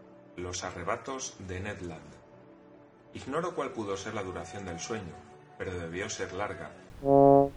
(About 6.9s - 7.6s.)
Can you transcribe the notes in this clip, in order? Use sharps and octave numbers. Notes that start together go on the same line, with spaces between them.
C#3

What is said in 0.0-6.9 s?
Los arrebatos de Ned Land. Ignoro cuál pudo ser la duración del sueño, pero debió ser larga,